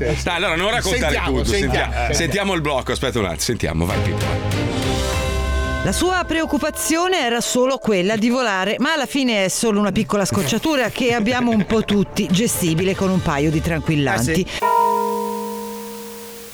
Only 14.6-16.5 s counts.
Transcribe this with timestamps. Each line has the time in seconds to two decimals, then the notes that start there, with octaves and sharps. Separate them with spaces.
14.62 G#3 A#4 E5 A#5 B5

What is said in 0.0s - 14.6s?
Dai, allora non raccontare Sentiamo, tutto. sentiamo, Sentiamo, sentiamo. sentiamo il blocco, aspetta un attimo, sentiamo, vai Pippo. La sua preoccupazione era solo quella di volare, ma alla fine è solo una piccola scocciatura che abbiamo un po' tutti, gestibile con un paio di tranquillanti.